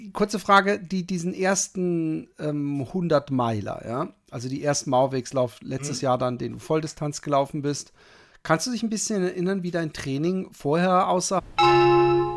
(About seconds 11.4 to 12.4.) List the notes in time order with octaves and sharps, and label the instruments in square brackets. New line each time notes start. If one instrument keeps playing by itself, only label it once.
[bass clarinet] C#3 [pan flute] F4 [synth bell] G#5 C6 [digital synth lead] E6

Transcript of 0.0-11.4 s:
kurze Frage, die, diesen ersten ähm, 100 Meiler, ja, also die ersten Mauerwegslauf letztes mhm. Jahr dann, den du Volldistanz gelaufen bist, Kannst du dich ein bisschen erinnern, wie dein Training vorher aussah?